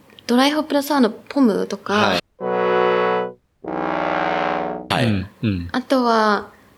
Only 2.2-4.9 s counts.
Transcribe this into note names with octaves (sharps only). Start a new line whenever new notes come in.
B2 F#3 A4 B4
B1 E2